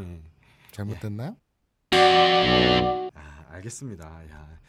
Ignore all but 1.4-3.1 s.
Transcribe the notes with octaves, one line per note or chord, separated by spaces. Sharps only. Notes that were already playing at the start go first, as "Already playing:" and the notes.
F2 F#4 D5 F#5 D6
B1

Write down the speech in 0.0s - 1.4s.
예. 잘못됐나요?